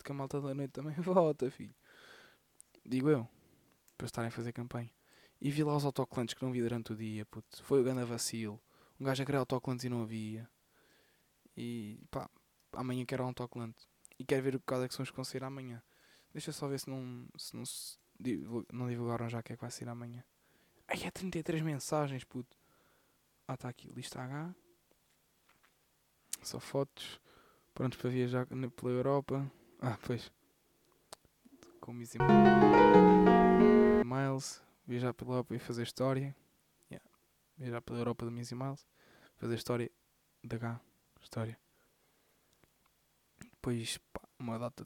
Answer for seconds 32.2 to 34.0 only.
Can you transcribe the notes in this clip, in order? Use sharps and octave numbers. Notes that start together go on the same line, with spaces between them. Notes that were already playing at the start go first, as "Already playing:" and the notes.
Already playing: C#3 F#4 A#4
G#3 F4
F#4
D#4 G#4
A#4
B4
F#3 G#4
A#3 F#4
G#3 A#3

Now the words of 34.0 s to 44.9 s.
Miles. Viajar pela Europa e fazer história. Viajar pela Europa do Missy Miles. Fazer história da H. História. Depois, pá, uma data